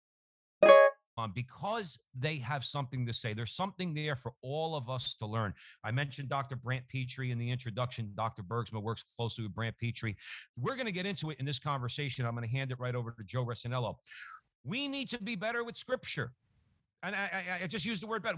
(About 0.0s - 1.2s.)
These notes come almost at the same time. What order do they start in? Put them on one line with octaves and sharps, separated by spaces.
D#5 G#4 C#5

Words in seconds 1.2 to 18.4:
on because they have something to say. There's something there for all of us to learn. I mentioned Dr. Brant Pitre in the introduction. Dr. Bergsma works closely with Brant Pitre. We're going to get into it in this conversation. I'm going to hand it right over to Joe Resinello. We need to be better with Scripture and I, I, just use the word better.